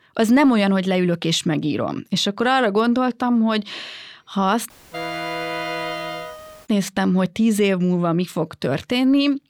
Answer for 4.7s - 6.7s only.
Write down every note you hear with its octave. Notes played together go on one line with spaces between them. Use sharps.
E3 B4 D#5 F5